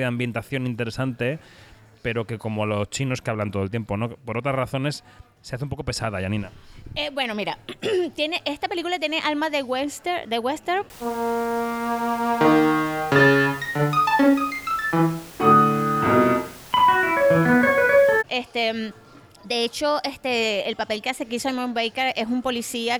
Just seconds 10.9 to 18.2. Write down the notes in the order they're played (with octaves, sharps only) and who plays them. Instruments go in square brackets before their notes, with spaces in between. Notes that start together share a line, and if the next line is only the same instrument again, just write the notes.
[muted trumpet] A#3
[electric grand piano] D#3
C#3 A6
[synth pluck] A#6
D3
D#6
A5
C#4
D#6
C7
E6
A6
E3
[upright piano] A2 D3 F#5 C#6 D#6
C2 F2 B2
[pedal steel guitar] B5
F#4
E4
C#5
E3
B3
C#5
B4
C#5
A4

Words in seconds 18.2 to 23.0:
este. De hecho, este, el papel que hace aquí Simon Baker es un policía